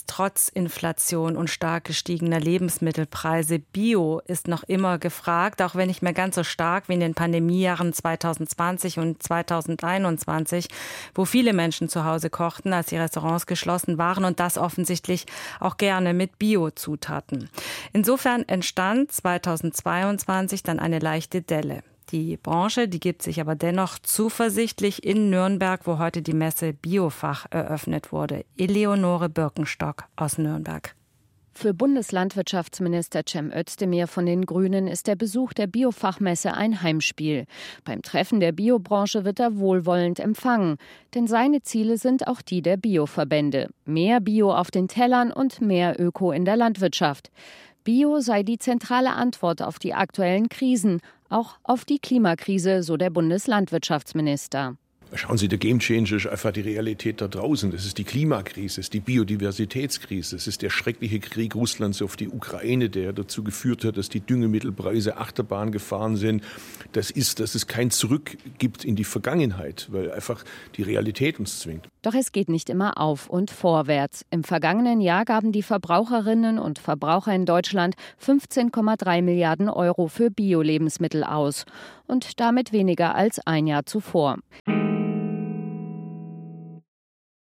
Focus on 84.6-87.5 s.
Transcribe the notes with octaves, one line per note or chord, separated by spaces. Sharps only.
E3 G#3 A3 B3 D#4 G4